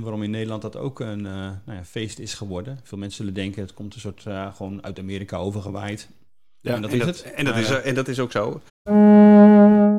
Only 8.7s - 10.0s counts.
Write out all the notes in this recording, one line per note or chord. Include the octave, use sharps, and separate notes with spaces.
G#3